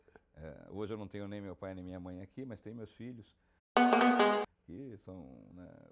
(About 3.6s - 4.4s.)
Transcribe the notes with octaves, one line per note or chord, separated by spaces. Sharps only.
B3
A#3
B3
G#3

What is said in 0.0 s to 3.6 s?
É, hoje eu não tenho nem meu pai nem minha mãe aqui, mas tenho meus filhos